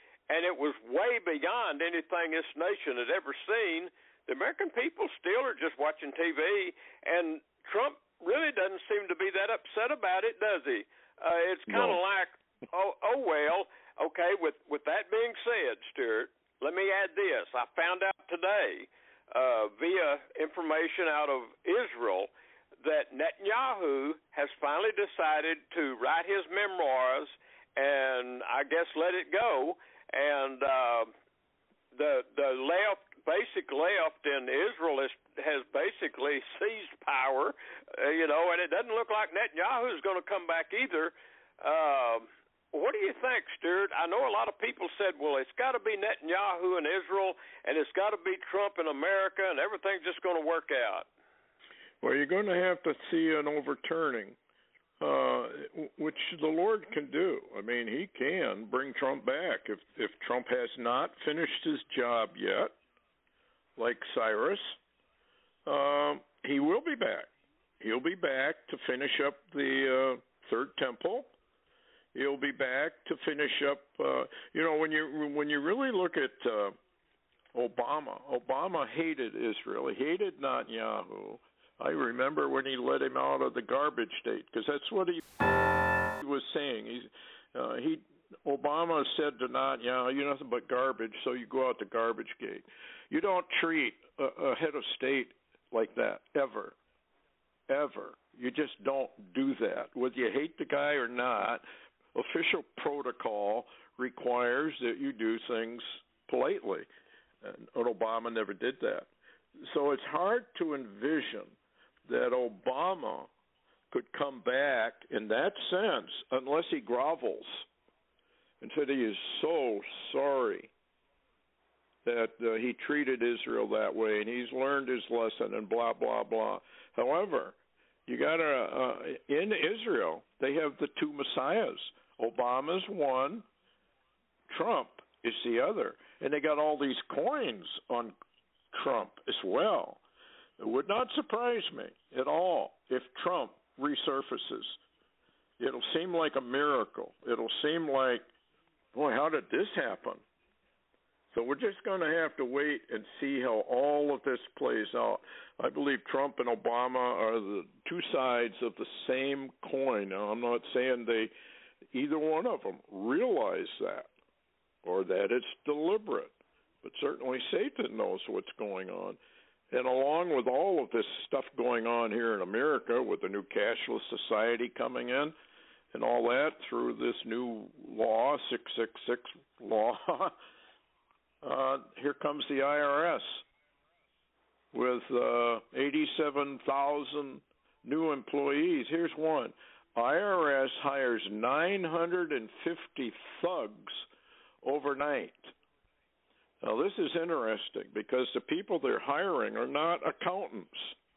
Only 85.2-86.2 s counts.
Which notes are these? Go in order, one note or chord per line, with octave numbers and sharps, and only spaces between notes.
F1 A5